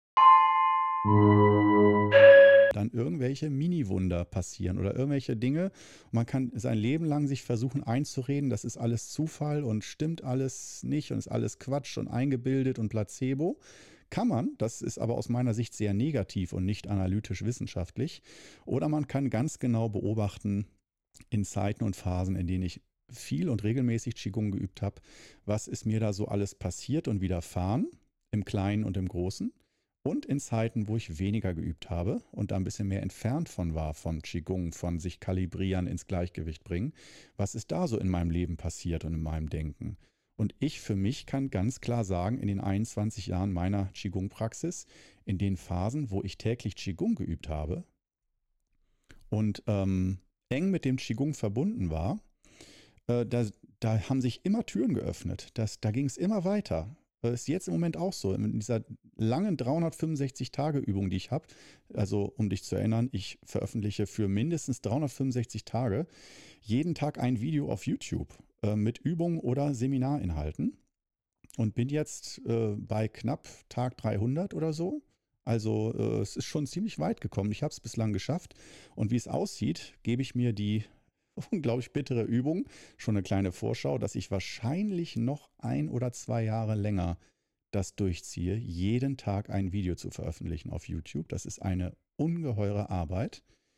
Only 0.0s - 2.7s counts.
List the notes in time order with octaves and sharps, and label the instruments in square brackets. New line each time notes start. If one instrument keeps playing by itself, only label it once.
[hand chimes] A5 C6
[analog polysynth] G#2 B5
[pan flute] C#5 [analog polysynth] G#6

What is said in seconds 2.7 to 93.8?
Dann irgendwelche Mini-Wunder passieren oder irgendwelche Dinge. Man kann sein Leben lang sich versuchen einzureden, das ist alles Zufall und stimmt alles nicht und ist alles Quatsch und eingebildet und Placebo. Kann man, das ist aber aus meiner Sicht sehr negativ und nicht analytisch wissenschaftlich. Oder man kann ganz genau beobachten, in Zeiten und Phasen, in denen ich viel und regelmäßig Qigong geübt habe, was ist mir da so alles passiert und widerfahren, im Kleinen und im Großen. Und in Zeiten, wo ich weniger geübt habe und da ein bisschen mehr entfernt von war, von Qigong, von sich kalibrieren, ins Gleichgewicht bringen, was ist da so in meinem Leben passiert und in meinem Denken? Und ich für mich kann ganz klar sagen, in den 21 Jahren meiner Qigong-Praxis, in den Phasen, wo ich täglich Qigong geübt habe und ähm, eng mit dem Qigong verbunden war, äh, da, da, haben sich immer Türen geöffnet. Das, da ging es immer weiter. Das ist jetzt im Moment auch so. In dieser langen 365-Tage-Übung, die ich habe, also um dich zu erinnern, ich veröffentliche für mindestens 365 Tage jeden Tag ein Video auf YouTube äh, mit Übungen oder Seminarinhalten und bin jetzt äh, bei knapp Tag 300 oder so. Also äh, es ist schon ziemlich weit gekommen. Ich habe es bislang geschafft. Und wie es aussieht, gebe ich mir die unglaublich bittere Übung, schon eine kleine Vorschau, dass ich wahrscheinlich noch ein oder zwei Jahre länger das durchziehe, jeden Tag ein Video zu veröffentlichen auf YouTube. Das ist eine ungeheure Arbeit.